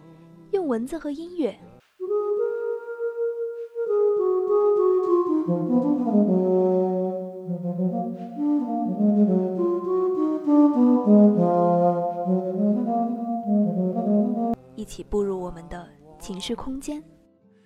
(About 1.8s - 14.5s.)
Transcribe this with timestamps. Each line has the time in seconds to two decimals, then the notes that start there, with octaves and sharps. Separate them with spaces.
2.00 F#4
2.08 G#4
2.38 A#4
3.75 A#4
3.88 G#4
4.18 F#4
4.48 G#4
4.77 F#4
5.04 F#4
5.07 F4
5.28 D#4
5.47 F3
5.68 B3
5.83 D4
5.97 B3
6.06 A#3
6.12 G#3
6.26 F#3
7.46 F3
7.61 F3
7.77 F#3
7.91 A#3
8.37 D4
8.60 B3
8.66 A#3
8.87 F#3
8.96 G#3
9.15 G#3
9.26 F#3
9.56 F4
9.86 F#4
10.16 D#4
10.45 D4
10.75 B3
11.05 G#3
11.35 F3
12.25 F#3
12.44 F#3
12.55 G#3
12.74 B3
12.85 A#3
13.07 B3
13.14 A#3
13.45 G#3
13.65 F3
13.75 F#3
13.94 A#3
14.04 G#3
14.23 B3
14.34 A#3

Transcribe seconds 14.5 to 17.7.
一起步入我们的情绪空间。